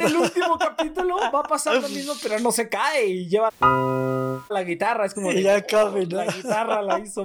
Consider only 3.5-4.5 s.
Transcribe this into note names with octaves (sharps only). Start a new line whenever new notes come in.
C3 B5 D#6 F6